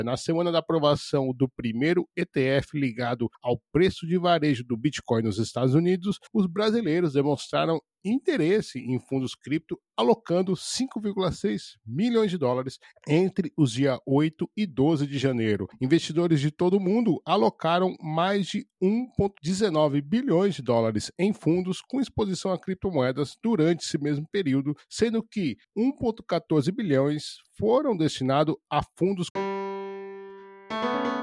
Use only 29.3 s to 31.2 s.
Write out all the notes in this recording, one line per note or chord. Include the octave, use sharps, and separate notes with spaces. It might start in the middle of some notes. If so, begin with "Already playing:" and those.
G3
A3
B3
C#4
B3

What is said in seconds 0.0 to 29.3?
Na semana da aprovação do primeiro ETF ligado ao preço de varejo do Bitcoin nos Estados Unidos, os brasileiros demonstraram interesse em fundos cripto, alocando 5,6 milhões de dólares entre os dias 8 e 12 de janeiro. Investidores de todo o mundo alocaram mais de 1,19 bilhões de dólares em fundos com exposição a criptomoedas durante esse mesmo período, sendo que 1,14 bilhões foram destinados a fundos